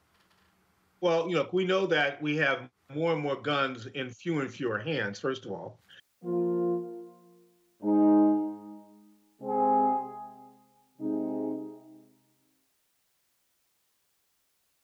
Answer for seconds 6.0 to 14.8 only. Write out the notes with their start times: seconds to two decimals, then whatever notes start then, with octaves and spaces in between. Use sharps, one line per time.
6.22 F3 A#3 F4
7.82 G#2 G#3 D#4
9.40 C3 G#3 C4 G#4
10.98 C3 G#3 D#4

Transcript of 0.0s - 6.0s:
Well, you know, we know that we have more and more guns in fewer and fewer hands. First of all,